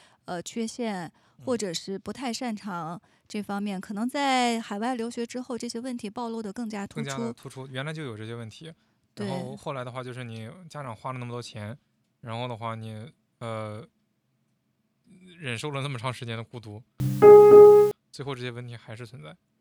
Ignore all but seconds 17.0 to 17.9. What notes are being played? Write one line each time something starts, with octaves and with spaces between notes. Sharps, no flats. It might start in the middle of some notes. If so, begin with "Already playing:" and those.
Already playing: C3 G3 D4
G#4
G#4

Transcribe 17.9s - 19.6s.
最后这些问题还是存在。